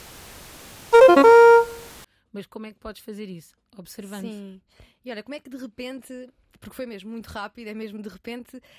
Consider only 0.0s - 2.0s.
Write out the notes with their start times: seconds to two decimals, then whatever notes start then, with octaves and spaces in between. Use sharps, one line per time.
0.93 A#4
1.01 C5
1.08 F4
1.16 C#4
1.24 A#4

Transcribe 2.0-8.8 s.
Mas como é que podes fazer isso? Observando. Sim. E olha, como é que de repente, porque foi mesmo muito rápido, é mesmo de repente,